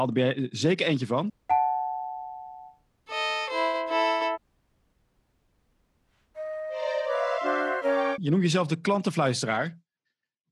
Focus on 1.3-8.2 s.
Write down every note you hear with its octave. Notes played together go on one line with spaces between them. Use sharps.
F#5 A5
A4 D#5
E4 C5
E4 A4
D#5
C5 D5 A#5
B4 C#5 E5 F5 C6 D6
D4 F#4 C5 D5
C#4 A#4 C#5 G5 C#6 D6